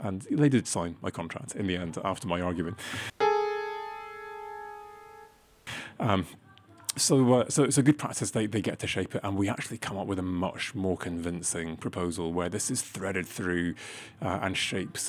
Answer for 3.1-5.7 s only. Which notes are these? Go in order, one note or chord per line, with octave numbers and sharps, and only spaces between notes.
G#4 A4